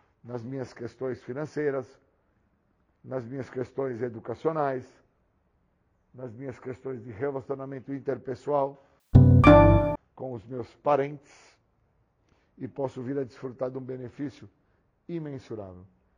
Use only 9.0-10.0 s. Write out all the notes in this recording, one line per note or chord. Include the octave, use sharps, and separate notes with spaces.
F#2 C3 B3
G1 E3 D4 D6